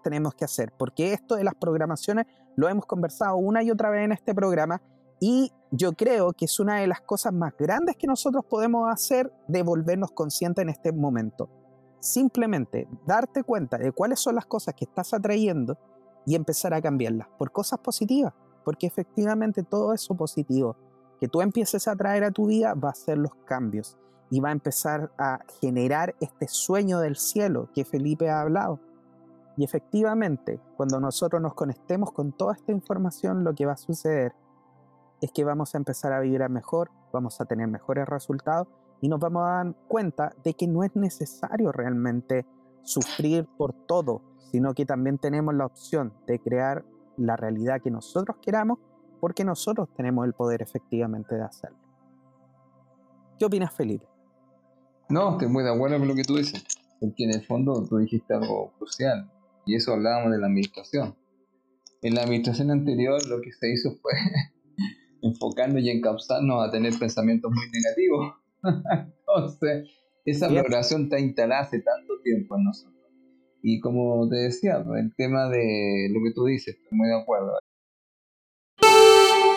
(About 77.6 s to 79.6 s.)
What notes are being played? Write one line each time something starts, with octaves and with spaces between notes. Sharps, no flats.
G4 A4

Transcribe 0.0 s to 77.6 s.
tenemos que hacer, porque esto de las programaciones lo hemos conversado una y otra vez en este programa y yo creo que es una de las cosas más grandes que nosotros podemos hacer de volvernos conscientes en este momento. Simplemente darte cuenta de cuáles son las cosas que estás atrayendo y empezar a cambiarlas por cosas positivas, porque efectivamente todo eso positivo que tú empieces a traer a tu vida va a ser los cambios y va a empezar a generar este sueño del cielo que Felipe ha hablado. Y efectivamente, cuando nosotros nos conectemos con toda esta información, lo que va a suceder es que vamos a empezar a vibrar mejor, vamos a tener mejores resultados y nos vamos a dar cuenta de que no es necesario realmente sufrir por todo, sino que también tenemos la opción de crear la realidad que nosotros queramos, porque nosotros tenemos el poder efectivamente de hacerlo. ¿Qué opinas, Felipe? No, estoy muy de acuerdo con lo que tú dices, porque en el fondo tú dijiste algo crucial, y eso hablábamos de la administración. En la administración anterior lo que se hizo fue enfocarnos y encauzarnos a tener pensamientos muy negativos. Entonces, esa programación está instalada hace tanto tiempo en nosotros. Y como te decía, el tema de lo que tú dices, estoy muy de acuerdo.